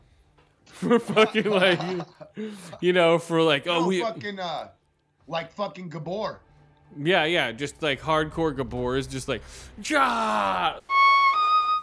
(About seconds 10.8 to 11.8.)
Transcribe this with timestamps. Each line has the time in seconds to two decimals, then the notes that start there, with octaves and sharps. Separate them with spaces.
10.92 C#6
11.36 D#6